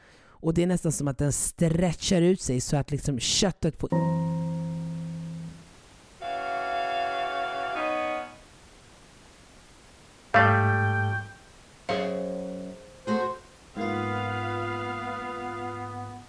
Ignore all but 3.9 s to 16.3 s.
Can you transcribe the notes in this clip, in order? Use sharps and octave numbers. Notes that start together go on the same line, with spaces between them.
F#2 E3 C4 C5 A#5
C#3 E3 F#4 F5
B3 C#4 D#4
G#2 G3 A3 F5 G5
F#2 G#4 C5 F5
A3 F#4 G#4 C5
G#2 A#3 B3 F4 B4 F5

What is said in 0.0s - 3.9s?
och det är nästan som att den stretchar ut sig så att liksom köttet på